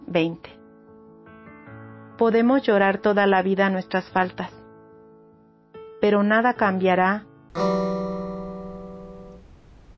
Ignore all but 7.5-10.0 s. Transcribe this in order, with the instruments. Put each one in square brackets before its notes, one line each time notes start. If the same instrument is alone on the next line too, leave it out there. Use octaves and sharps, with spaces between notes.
[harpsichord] E3 F#3 G3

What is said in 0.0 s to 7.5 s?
20. Podemos llorar toda la vida nuestras faltas, pero nada cambiará